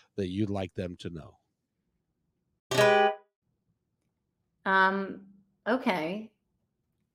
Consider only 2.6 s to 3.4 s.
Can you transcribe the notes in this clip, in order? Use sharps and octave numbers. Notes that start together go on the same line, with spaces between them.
G#3 D4 G4 B4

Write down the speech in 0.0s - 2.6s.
that you'd like them to know.